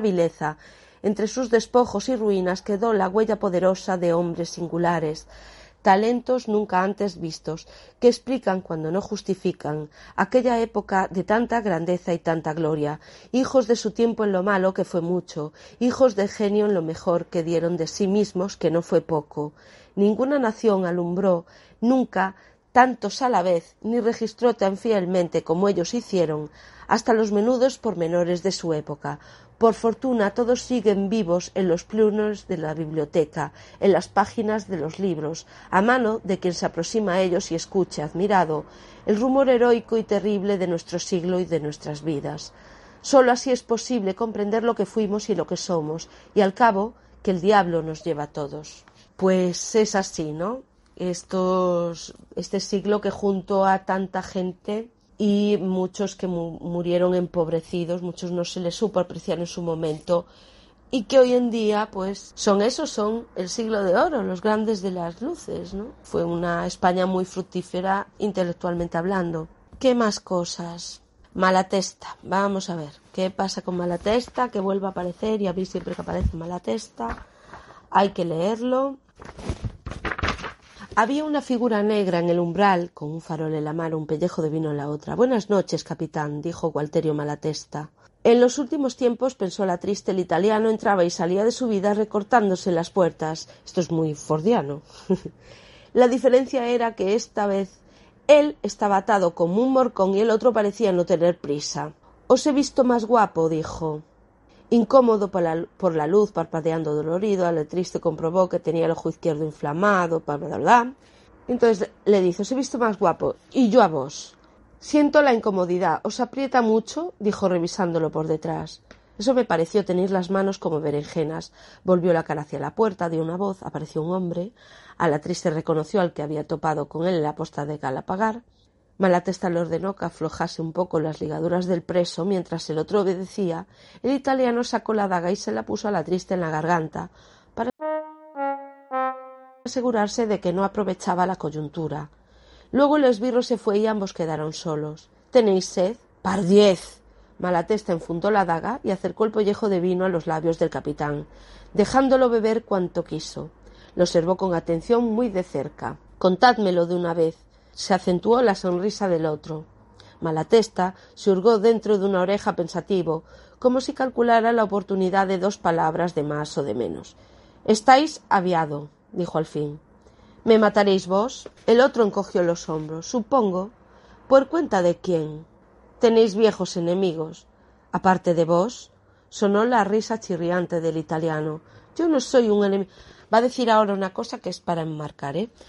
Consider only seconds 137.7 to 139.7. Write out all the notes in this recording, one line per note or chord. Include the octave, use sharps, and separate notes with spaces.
D#4
C#4
C4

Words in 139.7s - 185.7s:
asegurarse de que no aprovechaba la coyuntura. Luego el esbirro se fue y ambos quedaron solos. ¿Tenéis sed? ¡Pardiez! Malatesta enfundó la daga y acercó el pellejo de vino a los labios del capitán, dejándolo beber cuanto quiso. Lo observó con atención muy de cerca. Contádmelo de una vez. Se acentuó la sonrisa del otro. Malatesta se hurgó dentro de una oreja pensativo, como si calculara la oportunidad de dos palabras de más o de menos. Estáis aviado, dijo al fin. ¿Me mataréis vos? El otro encogió los hombros. Supongo. ¿Por cuenta de quién? Tenéis viejos enemigos. Aparte de vos, sonó la risa chirriante del italiano. Yo no soy un enemigo. Va a decir ahora una cosa que es para enmarcar, ¿eh?